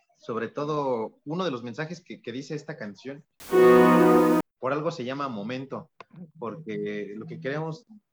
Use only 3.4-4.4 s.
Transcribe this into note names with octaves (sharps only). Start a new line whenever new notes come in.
F3 B3 D#4 F#4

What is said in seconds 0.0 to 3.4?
Sobre todo, uno de los mensajes que, que dice esta canción,